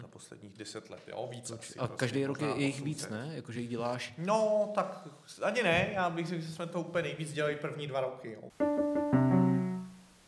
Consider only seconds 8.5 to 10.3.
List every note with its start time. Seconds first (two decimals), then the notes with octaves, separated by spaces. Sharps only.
8.60 D4
8.77 D4
8.95 D4
9.13 C3
9.31 F#3